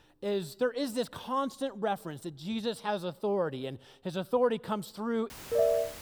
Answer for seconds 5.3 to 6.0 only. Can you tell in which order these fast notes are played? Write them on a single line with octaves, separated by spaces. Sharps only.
A#4 D5 E5